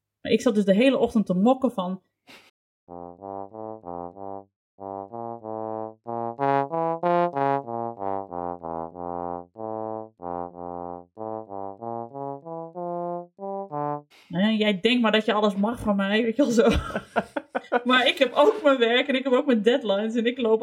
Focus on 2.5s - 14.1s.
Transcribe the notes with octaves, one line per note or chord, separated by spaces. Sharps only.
F2
G2
A2
F2
G2
G2
A#2
A2
A#2
C#3
E3
F3
C#3
A#2
G2
F2
E2
F2
A2
F2
F2
A2
G2
A#2
C#3
E3
F3
G3
D3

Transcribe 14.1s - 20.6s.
jij denkt maar dat je alles mag van mij, weet je wel zo. maar ik heb ook mijn werk en ik heb ook mijn deadlines en ik loop